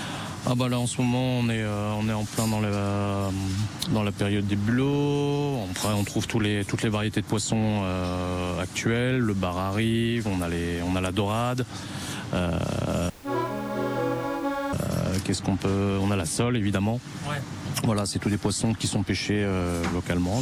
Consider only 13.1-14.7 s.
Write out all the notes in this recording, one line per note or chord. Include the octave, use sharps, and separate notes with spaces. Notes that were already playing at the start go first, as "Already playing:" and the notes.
B2 C#4
E4
G#3 C#4
B2
E3
C#4
C#4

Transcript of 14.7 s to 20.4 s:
Qu'est-ce qu'on peut On a la sole évidemment. Ouais. Voilà, c'est tous des poissons qui sont pêchés euh, localement.